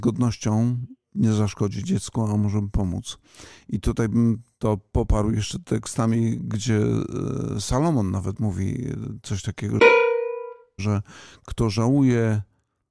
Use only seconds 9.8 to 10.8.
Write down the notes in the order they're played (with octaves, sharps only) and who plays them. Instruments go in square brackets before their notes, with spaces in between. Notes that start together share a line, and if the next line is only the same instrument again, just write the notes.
[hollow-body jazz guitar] A#4 B4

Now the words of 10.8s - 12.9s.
że kto żałuje,